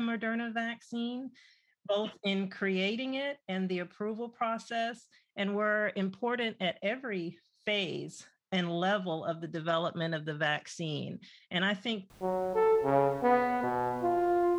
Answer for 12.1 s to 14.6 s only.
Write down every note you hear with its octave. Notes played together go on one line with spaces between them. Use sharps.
F#3
A4
C#3
B3
B2
F4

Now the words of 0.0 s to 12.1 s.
the Moderna vaccine, both in creating it and the approval process, and were important at every phase and level of the development of the vaccine. And I think